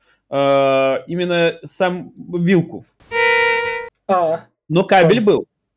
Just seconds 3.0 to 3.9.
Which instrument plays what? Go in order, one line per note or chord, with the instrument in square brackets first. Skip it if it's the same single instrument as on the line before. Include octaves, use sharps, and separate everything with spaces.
[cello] A#4 B4